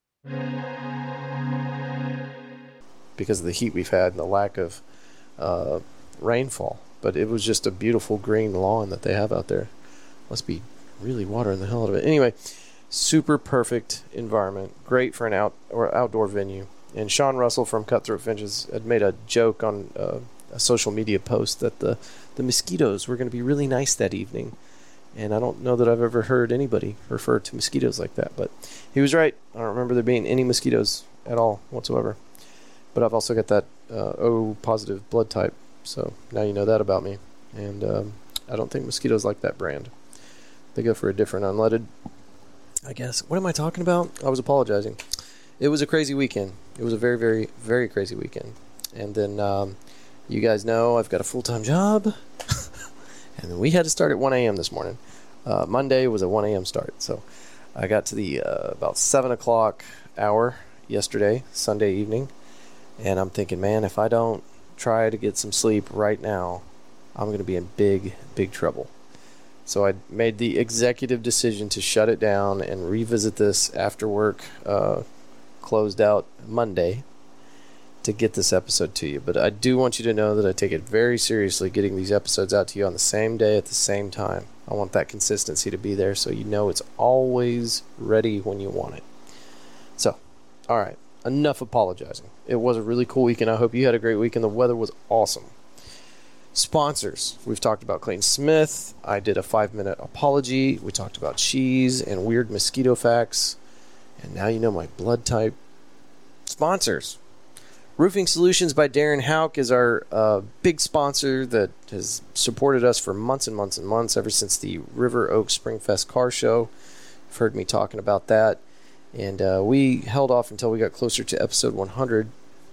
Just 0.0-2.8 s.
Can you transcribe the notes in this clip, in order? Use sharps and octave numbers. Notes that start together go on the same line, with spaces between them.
C#3 B3 C5 G#5 A#5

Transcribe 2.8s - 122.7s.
because of the heat we've had and the lack of uh, rainfall but it was just a beautiful green lawn that they have out there. Must be really watering the hell out of it. Anyway, super perfect environment, great for an out or outdoor venue. And Sean Russell from Cutthroat Finches had made a joke on uh, a social media post that the the mosquitoes were going to be really nice that evening. And I don't know that I've ever heard anybody refer to mosquitoes like that, but he was right. I don't remember there being any mosquitoes at all whatsoever. But I've also got that uh, O positive blood type, so now you know that about me. And um, I don't think mosquitoes like that brand. They go for a different unleaded. I guess. What am I talking about? I was apologizing. It was a crazy weekend. It was a very, very, very crazy weekend. And then um, you guys know I've got a full time job. and we had to start at 1 a.m. this morning. Uh, Monday was a 1 a.m. start. So I got to the uh, about 7 o'clock hour yesterday, Sunday evening. And I'm thinking, man, if I don't try to get some sleep right now, I'm going to be in big, big trouble. So I made the executive decision to shut it down and revisit this after work uh, closed out Monday. to get this episode to you. But I do want you to know that I take it very seriously getting these episodes out to you on the same day at the same time. I want that consistency to be there so you know it's always ready when you want it. So, all right, enough apologizing. It was a really cool weekend. I hope you had a great weekend. The weather was awesome. Sponsors. We've talked about Clayton Smith. I did a five minute apology. We talked about cheese and weird mosquito facts. And now you know my blood type. Sponsors. Roofing Solutions by Darren Hauk is our uh, big sponsor that has supported us for months and months and months, ever since the River Oak Springfest car show. You've heard me talking about that. And uh, we held off until we got closer to episode 100